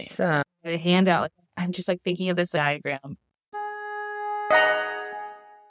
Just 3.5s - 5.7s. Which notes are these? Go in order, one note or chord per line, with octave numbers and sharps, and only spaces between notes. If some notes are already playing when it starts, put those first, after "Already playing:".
G#4
D#5 F#5 A#5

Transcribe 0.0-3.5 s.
So, A handout. I'm just like thinking of this diagram.